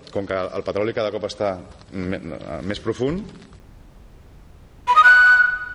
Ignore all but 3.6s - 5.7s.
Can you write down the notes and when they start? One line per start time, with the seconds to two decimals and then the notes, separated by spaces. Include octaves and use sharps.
4.88 B5
4.96 D#6
5.04 F#6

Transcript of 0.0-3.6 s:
com que el petroli cada cop està més profund,